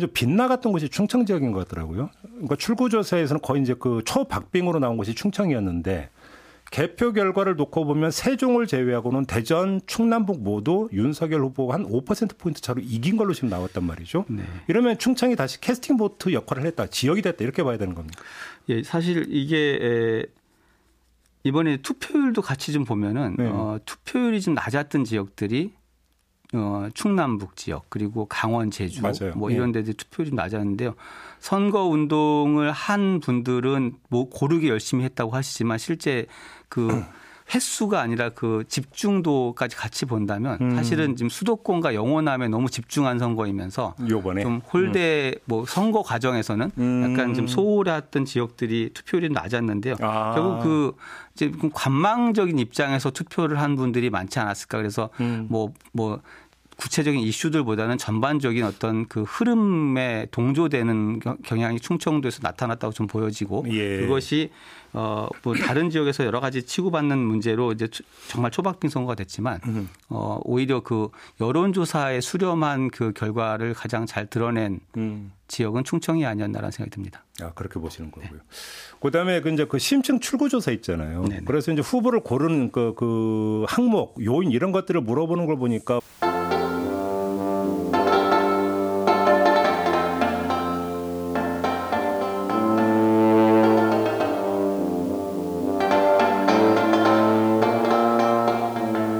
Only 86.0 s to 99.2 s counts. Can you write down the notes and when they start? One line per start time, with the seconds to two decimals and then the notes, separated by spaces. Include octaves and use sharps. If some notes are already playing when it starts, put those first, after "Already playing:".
86.22 F2 F4 A4
86.51 G4 A#4
86.80 G2
87.36 G2
87.65 F2
87.93 G2 F4 A4
88.07 A4
88.12 G4 A#4
88.32 F4 A4
89.07 F4 A4
89.27 D4 F4
89.45 F4 A4
89.56 A4
89.64 F2 D#4 G4
89.86 F4
89.93 C4 D#4
90.21 F2 A#3 D4
90.49 F2 C4
91.35 A#3 D4
91.64 C4 D#4
91.92 G2 A#3 D4
92.21 C4
92.50 A2 C4
92.77 A#3 D4
93.63 G4 A#4
93.77 F4 A4
93.92 D#4 G4
94.06 D#4 G4
94.20 G2 D#4 G4
94.77 F2
95.05 G2
95.34 F2
95.62 G2
95.80 G4
95.91 G2 D4 F4
96.19 A#3 D4
96.48 A2 C4 D#4
96.76 A2 D4 F4
96.93 F4
97.04 A2 C4 D#4
97.61 A#2 A#3 D4
97.85 A#3
97.91 C4
98.19 C4
98.48 A#3
98.76 A2 A#3
98.95 A3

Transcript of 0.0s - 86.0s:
빗나갔던 곳이 충청 지역인 것 같더라고요. 그러니까 출구조사에서는 거의 이제 그 초박빙으로 나온 곳이 충청이었는데 개표 결과를 놓고 보면 세종을 제외하고는 대전, 충남북 모두 윤석열 후보가 한 5%포인트 차로 이긴 걸로 지금 나왔단 말이죠. 네. 이러면 충청이 다시 캐스팅 보트 역할을 했다. 지역이 됐다. 이렇게 봐야 되는 겁니다. 예, 사실 이게 이번에 투표율도 같이 좀 보면은 네. 어, 투표율이 좀 낮았던 지역들이 어, 충남북 지역 그리고 강원 제주 맞아요. 뭐 이런 데들 투표율이 좀 낮았는데요. 선거 운동을 한 분들은 뭐 고르게 열심히 했다고 하시지만 실제 그 횟수가 아니라 그 집중도까지 같이 본다면 음. 사실은 지금 수도권과 영호남에 너무 집중한 선거이면서 요번에 좀 홀대 뭐 선거 과정에서는 음. 약간 좀 소홀했던 지역들이 투표율이 낮았는데요. 아. 결국 그 이제 관망적인 입장에서 투표를 한 분들이 많지 않았을까 그래서 음. 뭐뭐 구체적인 이슈들보다는 전반적인 어떤 그 흐름에 동조되는 겨- 경향이 충청도에서 나타났다고 좀 보여지고 예. 그것이 어뭐 다른 지역에서 여러 가지 치고받는 문제로 이제 추- 정말 초박빙 선거가 됐지만 음. 어 오히려 그 여론조사에 수렴한 그 결과를 가장 잘 드러낸 음. 지역은 충청이 아니었나라는 생각이 듭니다. 아, 그렇게 보시는 거고요. 그다음에 그 이제 그 심층 출구조사 있잖아요. 네네. 그래서 이제 후보를 고르는 그, 그 항목, 요인 이런 것들을 물어보는 걸 보니까